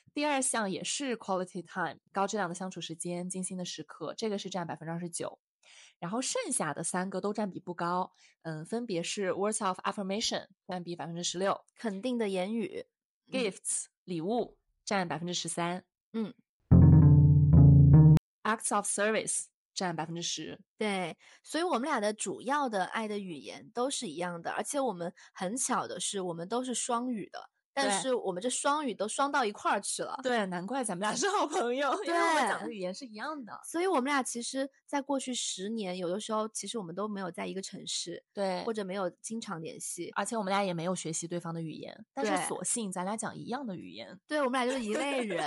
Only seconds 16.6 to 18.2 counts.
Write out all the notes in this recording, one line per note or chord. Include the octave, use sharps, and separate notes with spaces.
F2 C3 F3
D#3
D#3
D3
E2 C#3
D#3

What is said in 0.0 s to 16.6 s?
第二项也是 quality time，高质量的相处时间，精心的时刻，这个是占百分之二十九。然后剩下的三个都占比不高，嗯，分别是 words of affirmation 占比百分之十六，肯定的言语，gifts 礼物占百分之十三，嗯